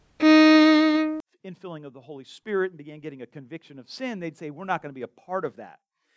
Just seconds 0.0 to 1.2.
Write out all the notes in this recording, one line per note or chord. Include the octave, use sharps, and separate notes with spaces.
D#4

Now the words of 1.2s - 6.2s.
infilling of the Holy Spirit and began getting a conviction of sin, they'd say, We're not going to be a part of that.